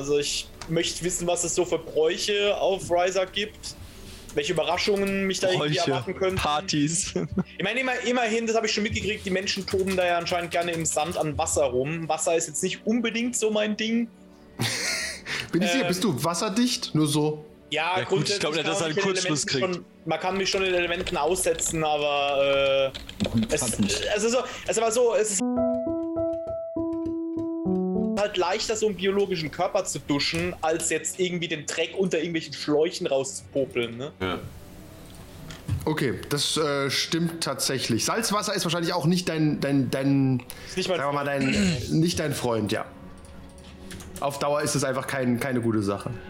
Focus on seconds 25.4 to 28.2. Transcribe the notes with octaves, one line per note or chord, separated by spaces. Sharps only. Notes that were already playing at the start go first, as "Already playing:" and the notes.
Already playing: B3
E5
E4
E5
E5
E4
E4
E4
F#3
A3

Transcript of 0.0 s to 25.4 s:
Also ich möchte wissen, was es so für Bräuche auf Riser gibt. Welche Überraschungen mich da irgendwie Bräuche, erwarten könnten. Partys. Ich meine, immer, immerhin, das habe ich schon mitgekriegt, die Menschen toben da ja anscheinend gerne im Sand an Wasser rum. Wasser ist jetzt nicht unbedingt so mein Ding. Bin ich sicher, Ähm, bist du wasserdicht? Nur so. Ja, Ja, gut, ich glaube dass er man einen Kurzschluss Elementen Schon, man kann mich schon in Elementen aussetzen, aber äh, es, es, ist so, es, war so, es ist